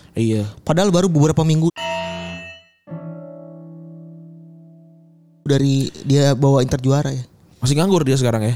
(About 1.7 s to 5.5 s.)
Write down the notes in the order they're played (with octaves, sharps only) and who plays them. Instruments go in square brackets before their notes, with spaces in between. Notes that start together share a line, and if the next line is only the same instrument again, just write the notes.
[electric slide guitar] F2 A#5 [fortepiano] E5 [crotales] A#6 E7 F#7
[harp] E3 C#4 D4